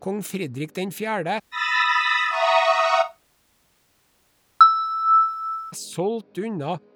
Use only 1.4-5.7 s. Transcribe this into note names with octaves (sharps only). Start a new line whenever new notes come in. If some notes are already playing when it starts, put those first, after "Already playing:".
B5 D#6 E6 A6 A#6
E5 F#5 A#5 C#6 D#6
E6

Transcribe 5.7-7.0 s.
solgte unna